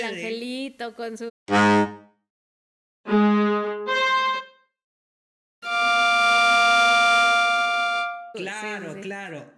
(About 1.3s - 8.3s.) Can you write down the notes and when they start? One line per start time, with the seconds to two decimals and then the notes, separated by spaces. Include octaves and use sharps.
1.52 G#2
3.09 G#3
3.89 C5
5.69 F5 D6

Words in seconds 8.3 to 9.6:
Claro, claro.